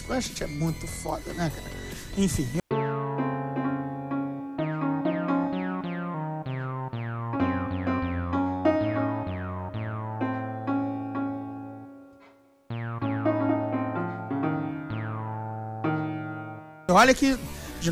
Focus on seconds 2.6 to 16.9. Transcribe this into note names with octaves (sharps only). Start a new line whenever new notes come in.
C#3 A3
C4
C4
C#4
C#4
D#3 D#4
C#4
F3 D#4
C#4
F#3
F3
D#3
C3
A#2
C#4
F#2 C4
F#2
C4
F2
F#2 C#4
D#4
A2
C#4
F#2
A2
C4
C#4
C#4
A#2
A2 C#4
D#4
C#4
D#4
C4
F3
C#3
D#3
A2
D#3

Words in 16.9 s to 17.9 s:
olha que, de